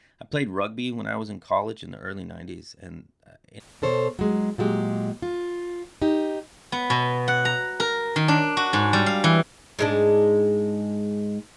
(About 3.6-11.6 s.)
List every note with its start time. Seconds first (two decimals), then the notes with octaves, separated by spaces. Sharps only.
3.82 B2 A4 C5 C#5
4.19 F#3 G#3
4.58 A#2 F#3 G#3 G4
5.22 F4
6.02 D#4 G4
6.72 B3
6.90 B2
7.28 F#5
7.45 A#5
7.80 A#4
8.16 D#3
8.28 D4
8.57 F#4
8.73 G#2
8.93 G3
9.06 F5
9.24 E3
9.79 G#2 G#3 D4